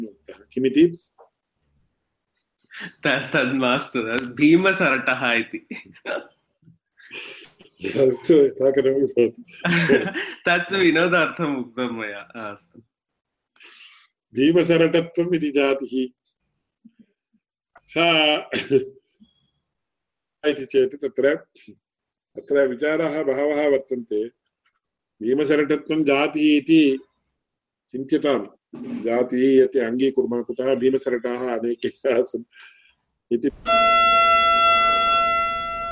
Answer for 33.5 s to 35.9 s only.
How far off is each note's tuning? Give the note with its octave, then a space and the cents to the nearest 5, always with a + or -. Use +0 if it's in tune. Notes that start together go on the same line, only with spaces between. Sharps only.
E5 +40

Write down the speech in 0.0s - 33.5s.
उक्तः किमिति? तत् तद् मास्तु भीमसरटः इति। अस्तु यथा कथमपि भवतु। तत् विनोदार्थम् उक्तं मया अस्तु। भीमसरटत्वम् इति जातिः। सा इति चेत् तत्र तत्र विचाराः बहवः वर्तन्ते। भीमसरटत्वं जातिः इति चिन्त्यताम् जातिः इति अङ्गीकुर्मः, कुतः भीमसरटाः अनेके आसन्। इति